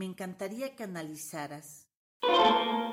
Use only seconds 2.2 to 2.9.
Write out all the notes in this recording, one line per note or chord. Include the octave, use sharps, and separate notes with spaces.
B4
F4
C5
A4
A#3